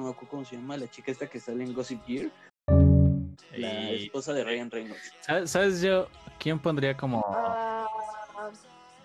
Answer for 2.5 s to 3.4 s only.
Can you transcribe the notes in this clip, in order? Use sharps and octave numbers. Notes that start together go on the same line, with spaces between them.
E2 C#3 F#3 C#4 D5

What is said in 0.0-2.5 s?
me acuerdo cómo se llama, la chica esta que sale en Gossip Gear,